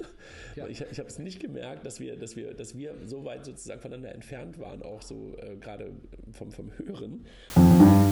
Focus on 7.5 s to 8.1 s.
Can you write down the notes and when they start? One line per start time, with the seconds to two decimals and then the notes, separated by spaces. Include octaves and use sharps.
7.56 F2
7.71 F2
7.80 G2